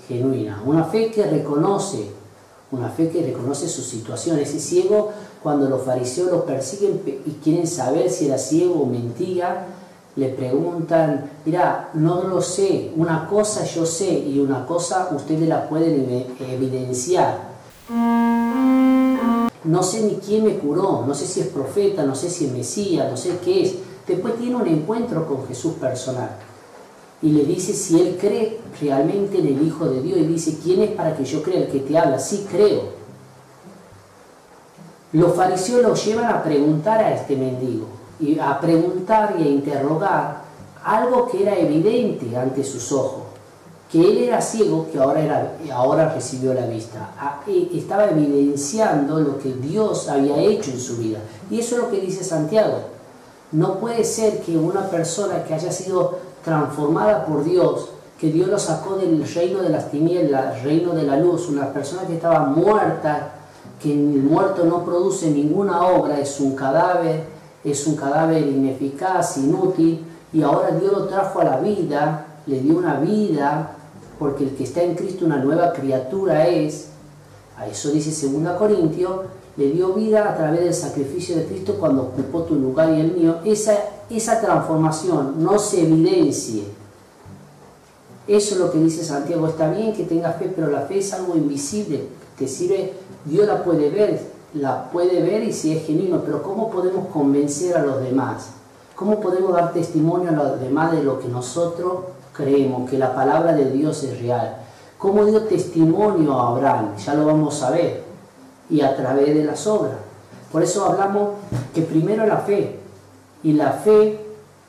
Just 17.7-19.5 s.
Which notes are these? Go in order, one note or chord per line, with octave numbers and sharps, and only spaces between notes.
A#3
C4
A#3